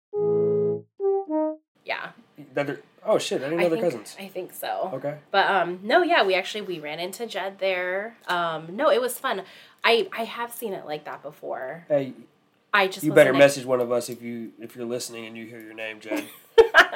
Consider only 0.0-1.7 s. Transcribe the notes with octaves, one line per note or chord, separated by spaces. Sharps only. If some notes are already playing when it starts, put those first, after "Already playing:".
A2 E3 G#4
G4
D#4